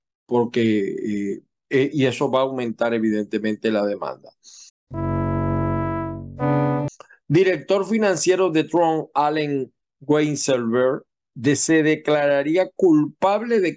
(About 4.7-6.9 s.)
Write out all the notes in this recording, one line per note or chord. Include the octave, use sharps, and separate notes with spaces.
F#1 E4
C#3 B3 D4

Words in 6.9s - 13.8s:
Director financiero de Trump, Allen Weinselberg, se declararía culpable de